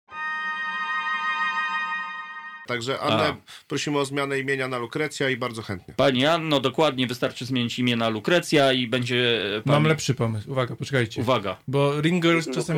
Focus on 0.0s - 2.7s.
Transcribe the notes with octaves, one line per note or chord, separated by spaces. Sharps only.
A#5 C6 D#6 G6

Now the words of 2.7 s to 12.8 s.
także Annę A. prosimy o zmianę imienia na Lukrecja i bardzo chętnie. Pani Anno, dokładnie wystarczy zmienić imię na Lukrecja i będzie pani... Mam lepszy pomysł. Uwaga, poczekajcie. Uwaga. Bo Ringers czasem